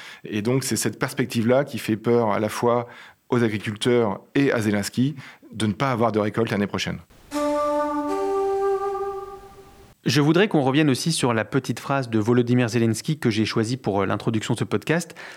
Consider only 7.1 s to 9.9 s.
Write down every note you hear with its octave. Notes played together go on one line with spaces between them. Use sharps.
D4
G4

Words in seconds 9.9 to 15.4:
Je voudrais qu'on revienne aussi sur la petite phrase de Volodymyr Zelensky que j'ai choisie pour euh, l'introduction de ce podcast.